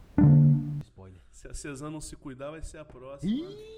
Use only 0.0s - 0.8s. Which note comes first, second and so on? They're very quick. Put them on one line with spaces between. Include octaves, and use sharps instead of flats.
D4 G3 D3 A#3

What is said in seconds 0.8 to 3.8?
spoiler. se a Cezanne não se cuidar, vai ser a próxima Ih,